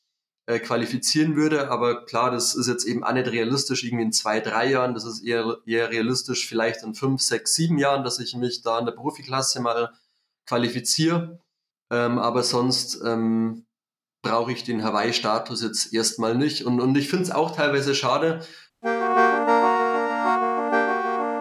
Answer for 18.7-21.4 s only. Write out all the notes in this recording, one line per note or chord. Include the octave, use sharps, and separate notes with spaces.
A#3 G4 G5
F#4
A#3 G4 G5
D4
A#3 A#4 A#5
F#4
A#3
D4
A#3
F#4
A#3
D4
A#3 G4 G5
F#4
A#3
D4